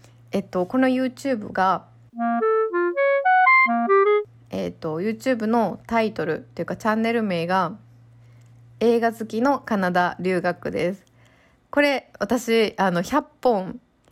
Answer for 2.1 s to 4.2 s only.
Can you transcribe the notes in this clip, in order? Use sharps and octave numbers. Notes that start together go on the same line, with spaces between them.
A#3
A4
F4
C#5
F#5
C6
A#3
G4
G#4